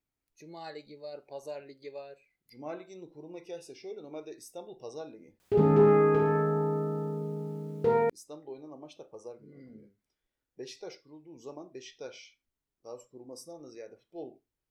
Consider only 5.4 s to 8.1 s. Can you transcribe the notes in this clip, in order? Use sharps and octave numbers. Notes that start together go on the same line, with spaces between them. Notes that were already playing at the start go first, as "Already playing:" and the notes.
G#4
D#3 G#3 C#4 A4
G#4
A4
A#4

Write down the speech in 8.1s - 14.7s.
İstanbul'da oynanan maçlar pazar günü Hmm. oynanıyor. Beşiktaş kurulduğu zaman Beşiktaş daha doğrusu kurulmasından da ziyade futbol